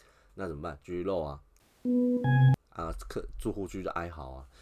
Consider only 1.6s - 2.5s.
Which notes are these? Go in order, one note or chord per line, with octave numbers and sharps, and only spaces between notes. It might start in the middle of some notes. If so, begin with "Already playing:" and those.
B3
C3 G#5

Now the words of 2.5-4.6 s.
啊，客住户区的哀嚎啊，